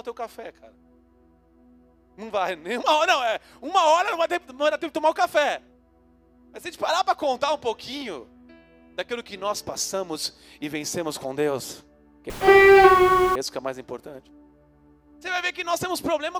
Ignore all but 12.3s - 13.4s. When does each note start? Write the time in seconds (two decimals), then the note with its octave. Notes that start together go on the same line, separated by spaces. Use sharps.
12.43 G4
12.84 F#4